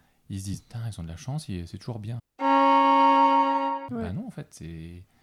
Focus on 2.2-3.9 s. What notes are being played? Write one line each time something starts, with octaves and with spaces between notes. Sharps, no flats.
C#4 A#5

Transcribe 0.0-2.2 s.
ils se disent ils ont de la chance, c'est toujours bien.